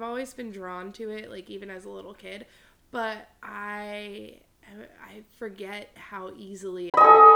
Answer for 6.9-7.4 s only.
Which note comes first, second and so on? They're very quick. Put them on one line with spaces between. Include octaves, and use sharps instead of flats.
B5 D#5 G#5 A4